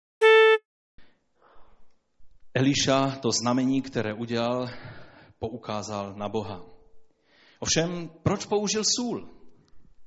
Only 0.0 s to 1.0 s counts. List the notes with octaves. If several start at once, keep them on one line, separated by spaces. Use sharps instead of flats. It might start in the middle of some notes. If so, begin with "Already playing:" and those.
A4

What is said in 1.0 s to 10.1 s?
Eliša to znamení, které udělal, poukázal na Boha. Ovšem, proč použil sůl?